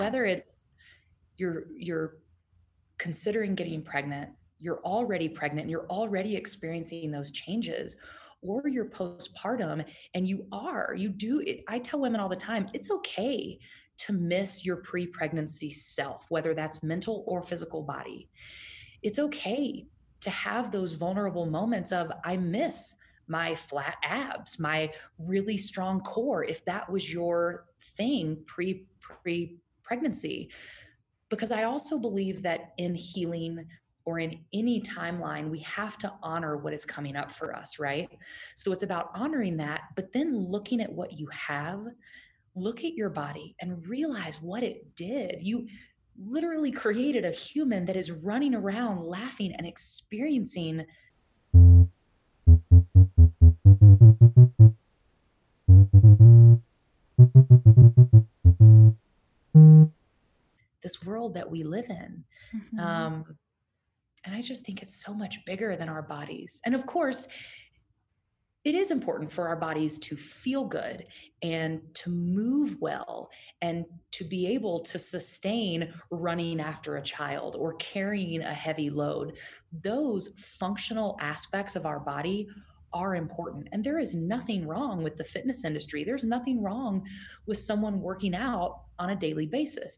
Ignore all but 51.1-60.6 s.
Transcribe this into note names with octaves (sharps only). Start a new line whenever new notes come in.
F2
E2
F2
F#2
E2
E2
G2
G#2
G2
A#2
A2
A#2
B2
A2
F#2
G2
G2
A2
G#2
A2
A#2
B2
C3
B2
A2
B2
A#2
B2
A2
F2
A2
D#3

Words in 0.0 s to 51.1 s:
whether it's you're you're considering getting pregnant, you're already pregnant, you're already experiencing those changes, or you're postpartum and you are, you do it. I tell women all the time, it's okay to miss your pre-pregnancy self, whether that's mental or physical body. It's okay to have those vulnerable moments of I miss my flat abs, my really strong core, if that was your thing pre pre pregnancy. Because I also believe that in healing or in any timeline, we have to honor what is coming up for us, right? So it's about honoring that, but then looking at what you have, look at your body and realize what it did. You literally created a human that is running around laughing and experiencing